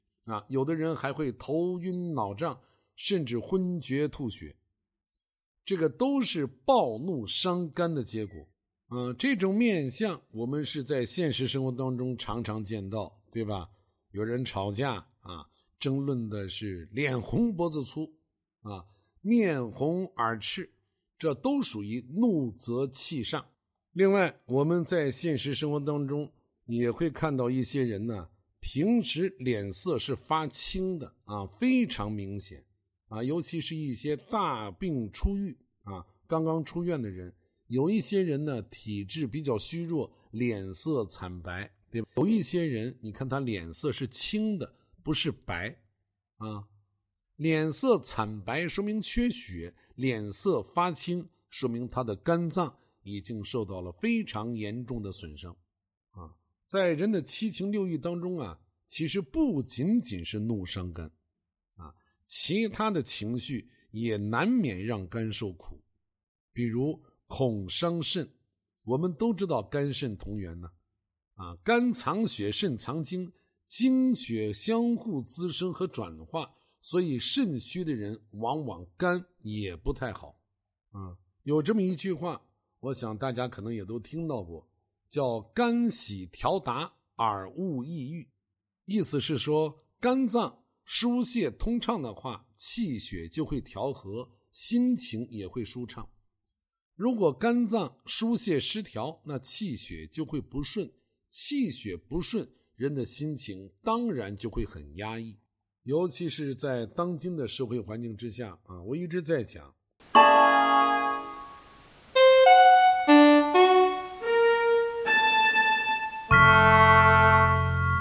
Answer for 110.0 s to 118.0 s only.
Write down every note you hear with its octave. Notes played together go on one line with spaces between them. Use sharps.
A#3 C#4 E4 G#4 D5 A5 C#6
C5
F#5
D4
F#4
A#4
A5
F1 A3 C#6 F6 B6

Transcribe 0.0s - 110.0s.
啊，有的人还会头晕脑胀，甚至昏厥吐血，这个都是暴怒伤肝的结果。嗯，这种面相我们是在现实生活当中常常见到，对吧？有人吵架啊，争论的是脸红脖子粗啊，面红耳赤，这都属于怒则气上。另外，我们在现实生活当中也会看到一些人呢，平时脸色是发青的啊，非常明显啊，尤其是一些大病初愈啊，刚刚出院的人，有一些人呢体质比较虚弱，脸色惨白，对吧？有一些人，你看他脸色是青的，不是白啊，脸色惨白说明缺血，脸色发青说明他的肝脏。已经受到了非常严重的损伤，啊，在人的七情六欲当中啊，其实不仅仅是怒伤肝，啊，其他的情绪也难免让肝受苦，比如恐伤肾。我们都知道肝肾同源呢，啊，肝藏血，肾藏精，精血相互滋生和转化，所以肾虚的人往往肝也不太好，啊，有这么一句话。我想大家可能也都听到过，叫“肝喜调达而勿抑郁”，意思是说肝脏疏泄通畅的话，气血就会调和，心情也会舒畅。如果肝脏疏泄失调，那气血就会不顺，气血不顺，人的心情当然就会很压抑。尤其是在当今的社会环境之下啊，我一直在讲